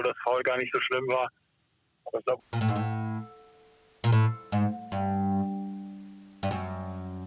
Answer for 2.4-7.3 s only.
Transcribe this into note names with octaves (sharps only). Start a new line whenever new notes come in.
A#2
A2
G#2
A2
A#2
A2
G#2
G2
G2
F#2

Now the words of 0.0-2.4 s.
das Foul gar nicht so schlimm war. Aber ich glaube,